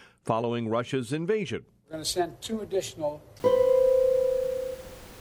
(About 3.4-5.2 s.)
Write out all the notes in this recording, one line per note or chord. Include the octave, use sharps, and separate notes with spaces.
B4 C5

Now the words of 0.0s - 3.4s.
following Russia's invasion. We're going to send two additional